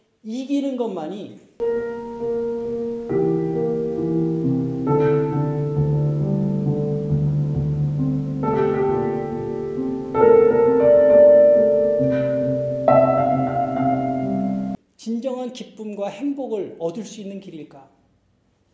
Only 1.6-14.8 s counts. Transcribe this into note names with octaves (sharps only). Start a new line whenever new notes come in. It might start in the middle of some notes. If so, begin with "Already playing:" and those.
Already playing: A#3 A#4
A#3
A#3
A#3
E3 G4
A#3
E3
C3
D3 A4
D3
D2
G3
D3
D2
D2
C4
A3 A4
G4
G4
A#2
A#2
C4
A4
A3 A#4
A#4
C4
D5
A3 D5
A3
C3
C3
C3 E5
F5
C3
F5
C3 F5
G3